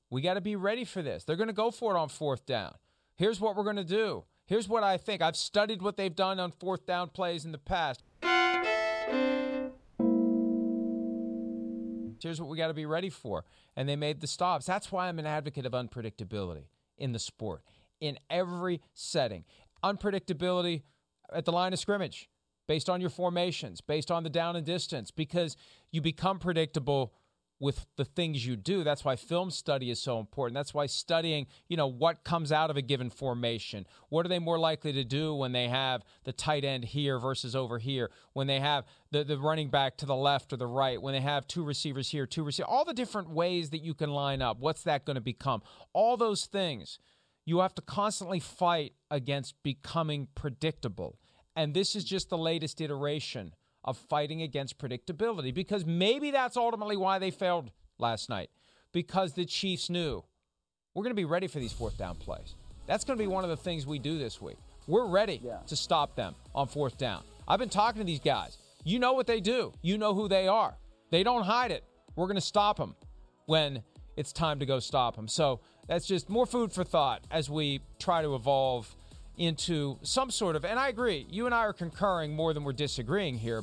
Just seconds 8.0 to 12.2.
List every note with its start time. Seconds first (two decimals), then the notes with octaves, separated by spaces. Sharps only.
8.22 F4 F#5
8.64 A4 E5
9.09 C4 D4
9.99 G#3 A#3 E4 C5 E5